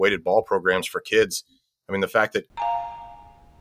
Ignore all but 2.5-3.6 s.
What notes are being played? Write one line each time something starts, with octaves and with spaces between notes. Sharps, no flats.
F5 G#5 A#5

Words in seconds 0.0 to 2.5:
weighted ball programs for kids, I mean, the fact that